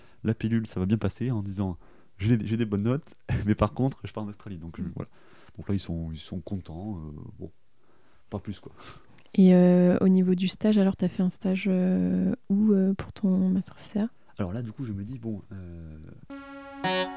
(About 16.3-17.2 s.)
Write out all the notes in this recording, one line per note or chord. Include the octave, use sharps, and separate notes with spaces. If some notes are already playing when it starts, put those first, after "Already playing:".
Already playing: C#4
F#3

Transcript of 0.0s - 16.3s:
la pilule, ça va bien passer, en disant, j'ai des bonnes notes, mais par contre, je pars en Australie. Donc, mm. voilà. donc là, ils sont, ils sont contents, euh, bon, pas plus quoi. Et euh, au niveau du stage, alors, tu as fait un stage où pour ton master CCA Alors là, du coup, je me dis, bon,